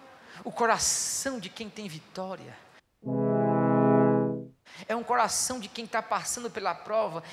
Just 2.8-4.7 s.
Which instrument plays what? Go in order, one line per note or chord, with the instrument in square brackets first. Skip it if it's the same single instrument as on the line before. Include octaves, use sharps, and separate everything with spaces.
[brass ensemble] C3 E3 G#3